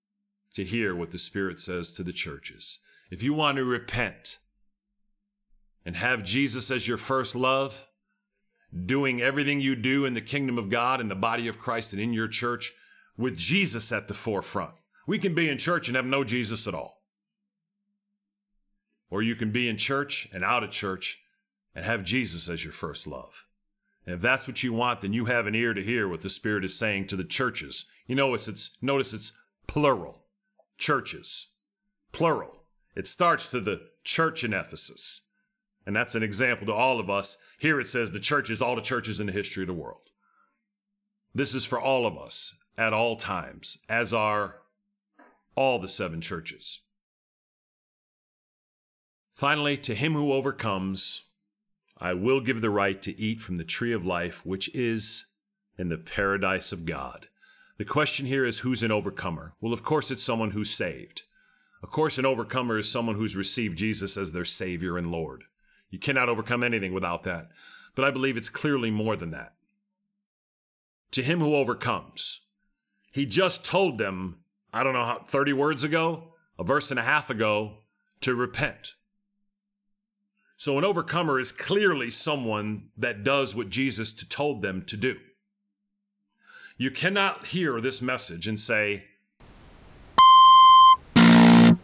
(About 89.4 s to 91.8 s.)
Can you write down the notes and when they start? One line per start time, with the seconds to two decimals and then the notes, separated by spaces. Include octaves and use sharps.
90.19 C6
91.16 F3 A#3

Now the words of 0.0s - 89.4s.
to hear what the Spirit says to the churches. If you want to repent and have Jesus as your first love, doing everything you do in the kingdom of God, in the body of Christ, and in your church with Jesus at the forefront. We can be in church and have no Jesus at all. Or you can be in church and out of church and have Jesus as your first love. And if that's what you want, then you have an ear to hear what the Spirit is saying to the churches. You know, it's, it's notice it's plural. Churches. Plural. It starts to the church in Ephesus. And that's an example to all of us. Here it says the churches, all the churches in the history of the world. This is for all of us at all times, as are all the seven churches. Finally, to him who overcomes, I will give the right to eat from the tree of life, which is in the paradise of God. The question here is who's an overcomer? Well, of course, it's someone who's saved. Of course, an overcomer is someone who's received Jesus as their Savior and Lord. You cannot overcome anything without that. But I believe it's clearly more than that. To him who overcomes, he just told them, I don't know how, 30 words ago, a verse and a half ago, to repent. So an overcomer is clearly someone that does what Jesus told them to do. You cannot hear this message and say,